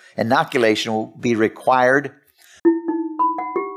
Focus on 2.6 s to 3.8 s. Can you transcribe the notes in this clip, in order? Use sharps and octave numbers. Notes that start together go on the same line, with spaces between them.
E4
D#4
B5
F#5
G4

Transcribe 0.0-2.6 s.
inoculation will be required